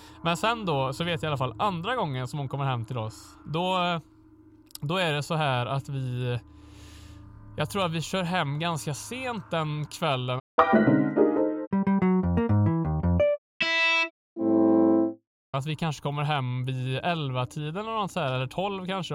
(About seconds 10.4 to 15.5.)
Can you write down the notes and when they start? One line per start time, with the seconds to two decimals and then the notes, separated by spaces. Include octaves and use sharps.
10.58 B4 E5 G5 D6 F6 A#6
10.72 G#1 A3 F4 E5 F#6 B6
10.86 D3 G#3 C4 C#4 D#4
11.16 D4 D#4 F4 G4 G#4 A#4
11.36 D#4 A4 C5
11.73 G3
11.87 G3
12.02 F#3
12.23 F2
12.37 A#3
12.49 G#2
12.66 E3
12.85 D#2
13.03 F2
13.20 D5
13.62 E4
14.37 A2 G3 A3 C4 E4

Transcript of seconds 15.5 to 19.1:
Att vi kanske kommer hem vid 11-tiden eller något så här, eller 12 kanske.